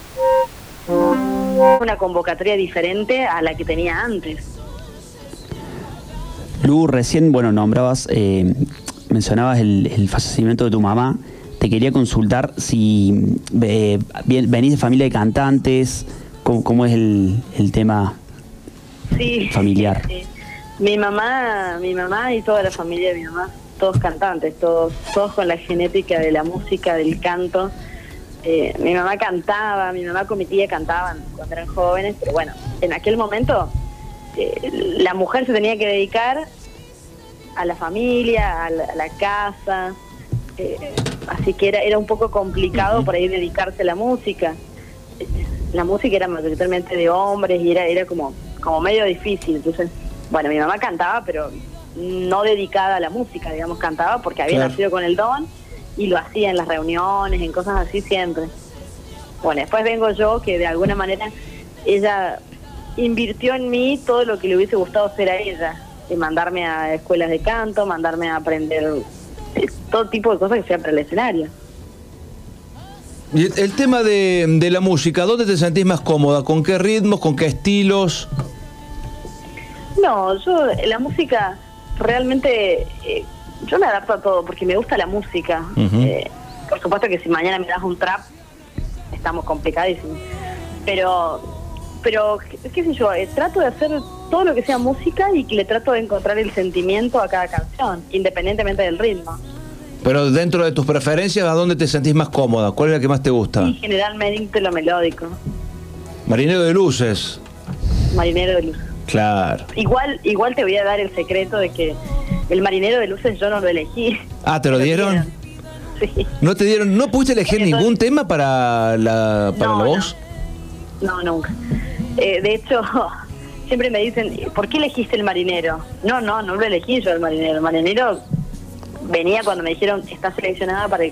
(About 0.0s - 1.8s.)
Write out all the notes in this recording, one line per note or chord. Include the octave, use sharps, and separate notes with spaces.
C5 A#5
F3 D4 F4 C5
G3
C4
C5 G5 A#5